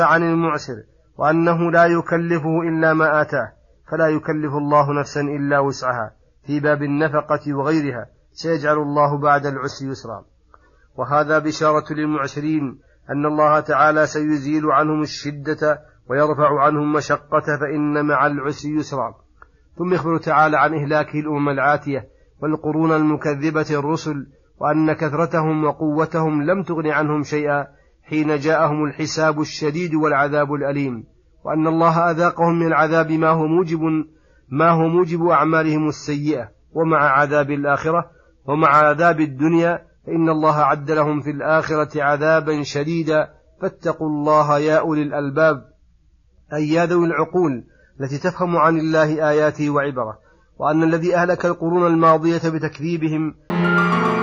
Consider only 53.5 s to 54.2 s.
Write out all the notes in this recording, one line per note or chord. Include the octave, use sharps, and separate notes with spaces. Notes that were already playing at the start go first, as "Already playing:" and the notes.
Already playing: F2 F3 G#3
F6
D6
B2 A3 C#6
D6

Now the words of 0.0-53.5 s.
عن المعسر وأنه لا يكلفه إلا ما آتاه فلا يكلف الله نفسا إلا وسعها. في باب النفقة وغيرها سيجعل الله بعد العسر يسرا. وهذا بشارة للمعسرين أن الله تعالى سيزيل عنهم الشدة ويرفع عنهم مشقة فإن مع العسر يسرا. ثم يخبر تعالى عن إهلاك الأمم العاتية والقرون المكذبة الرسل وأن كثرتهم وقوتهم لم تغن عنهم شيئا حين جاءهم الحساب الشديد والعذاب الأليم. وأن الله أذاقهم من العذاب ما هو موجب ما هو موجب أعمالهم السيئة ومع عذاب الآخرة ومع عذاب الدنيا فإن الله عد لهم في الآخرة عذابا شديدا. فاتقوا الله يا أولي الألباب. أي يا ذوي العقول التي تفهم عن الله آياته وعبره وأن الذي أهلك القرون الماضية بتكذيبهم